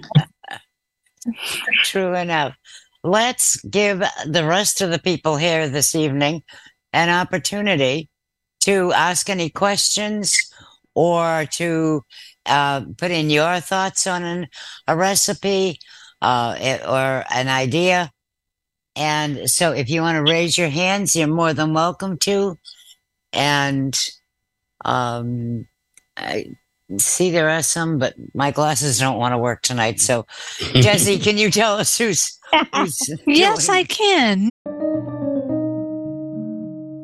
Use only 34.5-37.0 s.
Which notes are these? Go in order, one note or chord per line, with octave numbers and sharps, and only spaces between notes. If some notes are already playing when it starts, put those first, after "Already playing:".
G3 D4 D5
D#4 D#5
B2 D4 D5
D4 D5
G3 C#4 C#5
C4 C5
B2 D#4 D#5
G3
C#3
F#3 A3
C#3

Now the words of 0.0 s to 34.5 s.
True enough. Let's give the rest of the people here this evening an opportunity to ask any questions or to uh, put in your thoughts on an, a recipe uh, it- or an idea. And so if you want to raise your hands, you're more than welcome to. And um, I see there are some, but my glasses don't want to work tonight. So Jesse, can you tell us who's, who's Yes, I can.